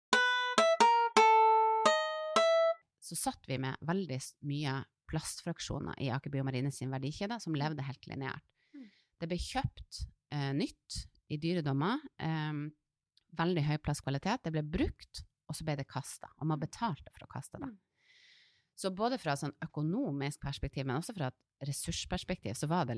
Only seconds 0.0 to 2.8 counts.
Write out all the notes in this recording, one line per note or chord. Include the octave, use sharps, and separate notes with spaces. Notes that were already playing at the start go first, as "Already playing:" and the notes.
B4
E5
A#4
A4
D#5
E5